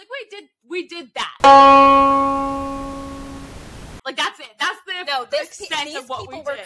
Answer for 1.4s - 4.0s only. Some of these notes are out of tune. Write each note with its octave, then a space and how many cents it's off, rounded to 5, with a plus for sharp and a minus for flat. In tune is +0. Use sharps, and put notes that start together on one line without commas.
C#4 -15